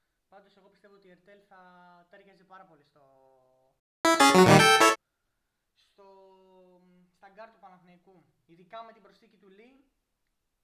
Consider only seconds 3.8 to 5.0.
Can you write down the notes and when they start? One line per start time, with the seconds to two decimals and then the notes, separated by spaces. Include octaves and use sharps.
4.05 E4
4.20 C#4 G#4 A6
4.34 F#3 F#4
4.46 A#2 D#3 G3
4.59 A4 G5
4.80 E4 A4 C#5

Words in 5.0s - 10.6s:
στο, στα γκαρντ του Παναθηναϊκού. Ειδικά με την προσθήκη του Λι,